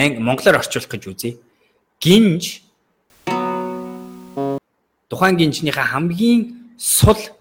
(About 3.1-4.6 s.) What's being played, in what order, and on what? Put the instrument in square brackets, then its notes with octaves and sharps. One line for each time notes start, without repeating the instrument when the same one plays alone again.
[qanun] F#3 B3
[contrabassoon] C#3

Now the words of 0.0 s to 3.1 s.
монголоор орчуулах гэж үзье. Гинж